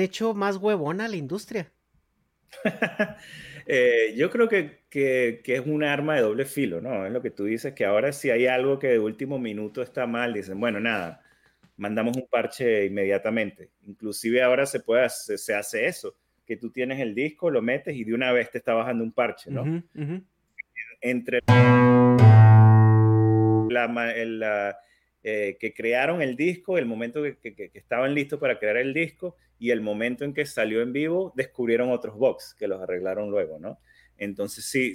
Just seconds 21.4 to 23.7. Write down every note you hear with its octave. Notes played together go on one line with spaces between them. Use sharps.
B2
A2